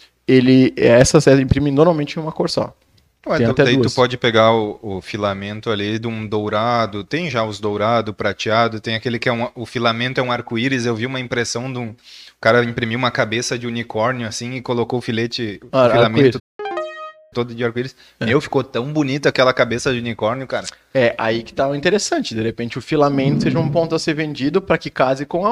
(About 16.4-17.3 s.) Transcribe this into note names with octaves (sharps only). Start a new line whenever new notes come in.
G#4
G5
F4
D#5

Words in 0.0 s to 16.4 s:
ele, essas imprimem normalmente em uma cor só. Ué, tem tu- até daí duas. tu pode pegar o, o filamento ali de um dourado, tem já os dourado, prateado, tem aquele que é um, o filamento é um arco-íris, eu vi uma impressão de um, cara imprimiu uma cabeça de unicórnio assim e colocou o filete, o Ah, filamento arco-íris.